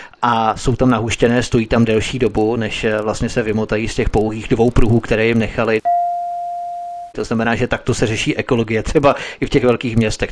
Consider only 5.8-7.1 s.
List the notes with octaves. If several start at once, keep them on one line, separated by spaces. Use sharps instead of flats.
F5